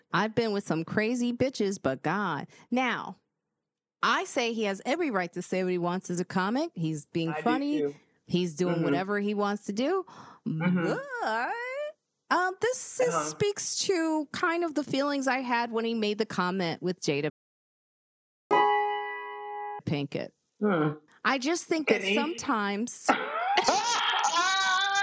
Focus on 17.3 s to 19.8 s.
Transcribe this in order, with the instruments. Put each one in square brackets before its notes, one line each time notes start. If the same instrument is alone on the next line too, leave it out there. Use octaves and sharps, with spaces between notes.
[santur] G#4 B5 C#6